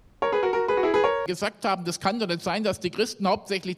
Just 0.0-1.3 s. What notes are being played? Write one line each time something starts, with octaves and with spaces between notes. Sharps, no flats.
A#4 C#5
G#4 B4
F#4 A#4
F#4 A#4
G#4 B4
F#4
E4 G#4
G#4 B4
A#4 C#5